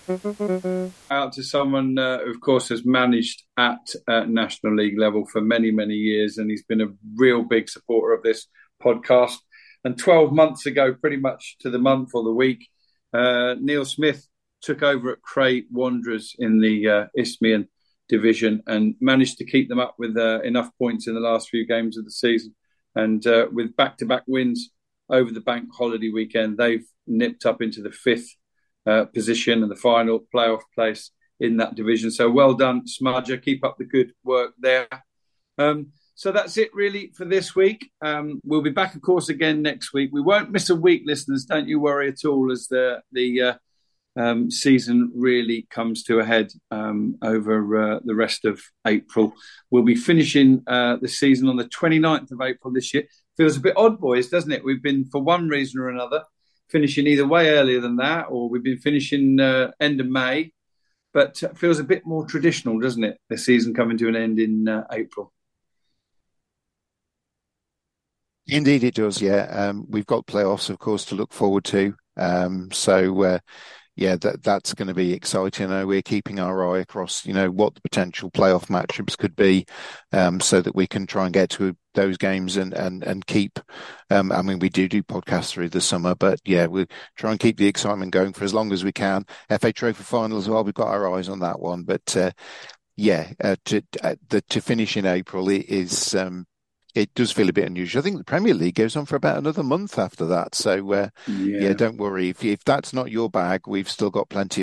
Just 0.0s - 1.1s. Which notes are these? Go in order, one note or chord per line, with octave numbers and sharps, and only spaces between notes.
F#3
G#3
G#3
F#3
F#3